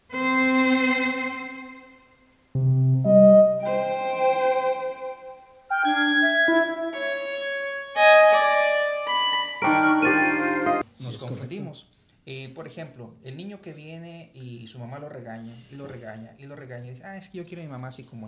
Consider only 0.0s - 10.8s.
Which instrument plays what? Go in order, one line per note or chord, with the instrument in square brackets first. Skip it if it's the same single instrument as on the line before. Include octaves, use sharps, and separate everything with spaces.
[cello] C4 C5
[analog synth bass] C3
[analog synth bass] G3 [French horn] D#5
[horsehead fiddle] C5 G5
[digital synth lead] G5 [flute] F6
[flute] D4 [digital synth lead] G#6
[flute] E5
[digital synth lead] E4
[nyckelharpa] C#5
D#5 G#5
D5
B5
[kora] D#3 D4 A#4 [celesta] G5 D7 [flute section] C#6 F6
[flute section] F4 C5 [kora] G4 A#4 [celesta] A6 D#7
[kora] D#5 [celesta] F5